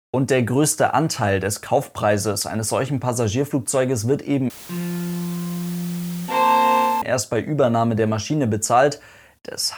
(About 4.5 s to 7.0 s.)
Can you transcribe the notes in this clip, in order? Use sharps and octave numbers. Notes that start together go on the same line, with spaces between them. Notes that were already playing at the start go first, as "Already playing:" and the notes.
F3
A#3 C4 F#4 C5 A5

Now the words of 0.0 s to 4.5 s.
Und der größte Anteil des Kaufpreises eines solchen Passagierflugzeuges wird eben